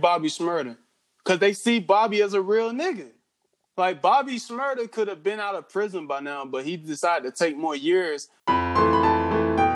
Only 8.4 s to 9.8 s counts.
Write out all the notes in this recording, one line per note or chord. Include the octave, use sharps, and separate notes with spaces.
F2 B5
E3 A3 C6
B5
F2 A5
E3 A3
B2 G5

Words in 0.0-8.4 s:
Bobby Shmurda? Because they see Bobby as a real nigga. Like Bobby Shmurda could have been out of prison by now, but he decided to take more years